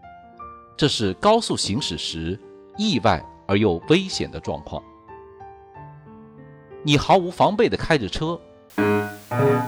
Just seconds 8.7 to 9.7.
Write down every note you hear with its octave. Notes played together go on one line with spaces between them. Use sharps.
G#2
B2
C#3
B2